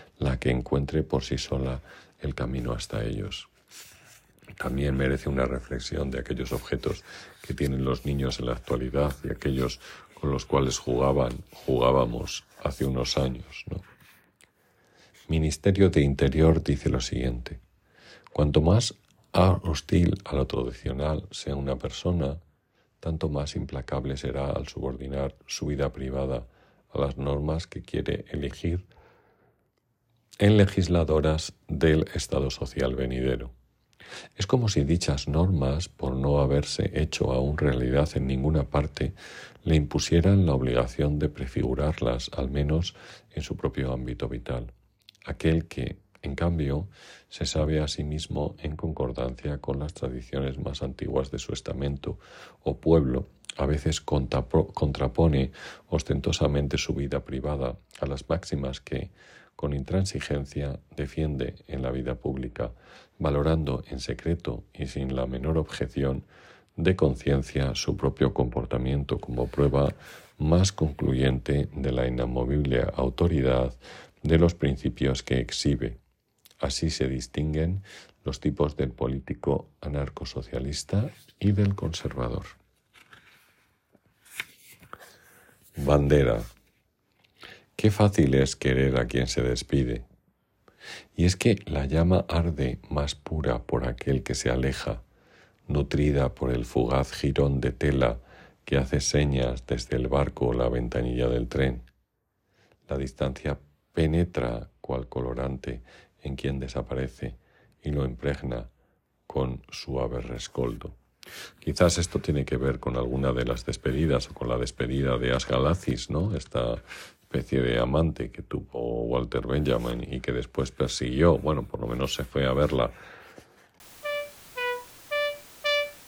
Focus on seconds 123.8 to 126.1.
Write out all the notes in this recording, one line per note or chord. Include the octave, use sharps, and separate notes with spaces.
D5
B4
D5
D5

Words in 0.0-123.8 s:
la que encuentre por sí sola el camino hasta ellos. También merece una reflexión de aquellos objetos que tienen los niños en la actualidad y aquellos con los cuales jugaban, jugábamos hace unos años. Ministerio de Interior dice lo siguiente. Cuanto más hostil a lo tradicional sea una persona, tanto más implacable será al subordinar su vida privada a las normas que quiere elegir en legisladoras del Estado social venidero. Es como si dichas normas, por no haberse hecho aún realidad en ninguna parte, le impusieran la obligación de prefigurarlas, al menos en su propio ámbito vital. Aquel que, en cambio, se sabe a sí mismo en concordancia con las tradiciones más antiguas de su estamento o pueblo, a veces contrapone ostentosamente su vida privada a las máximas que, con intransigencia, defiende en la vida pública, valorando en secreto y sin la menor objeción de conciencia su propio comportamiento como prueba más concluyente de la inamovible autoridad de los principios que exhibe. Así se distinguen los tipos del político anarcosocialista y del conservador. Bandera. Qué fácil es querer a quien se despide, Y es que la llama arde más pura por aquel que se aleja, nutrida por el fugaz jirón de tela que hace señas desde el barco o la ventanilla del tren. La distancia penetra cual colorante en quien desaparece y lo impregna con suave rescoldo. Quizás esto tiene que ver con alguna de las despedidas o con la despedida de Asgalacis, ¿no? Esta especie de amante que tuvo Walter Benjamin y que después persiguió, bueno, por lo menos se fue a verla